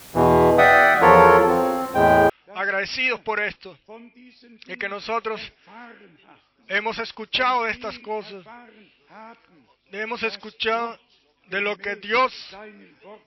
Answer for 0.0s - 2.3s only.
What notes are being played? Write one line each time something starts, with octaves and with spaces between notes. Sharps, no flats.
E2 B2 E3
D5 E5 F#5 G5 D#6
E2 F3 F4 A4 A#4 C#5
C4
E2 A2 G#3 G5